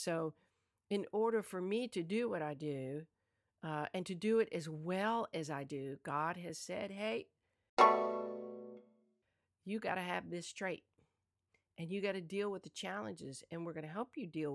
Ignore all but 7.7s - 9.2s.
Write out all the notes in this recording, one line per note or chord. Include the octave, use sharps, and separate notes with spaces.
B2 G3 A3 C#6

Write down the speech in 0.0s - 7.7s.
So, in order for me to do what I do, uh, and to do it as well as I do, God has said, hey,